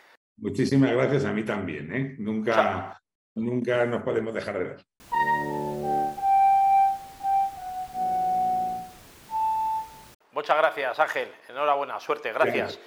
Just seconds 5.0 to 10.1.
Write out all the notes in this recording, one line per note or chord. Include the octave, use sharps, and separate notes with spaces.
D2 D3 F#3 A#5
A5
G5
G5
G5
F#5
A#1 A#2 F#3 F#5
A5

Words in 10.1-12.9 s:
Muchas gracias, Ángel. Enhorabuena, suerte, gracias.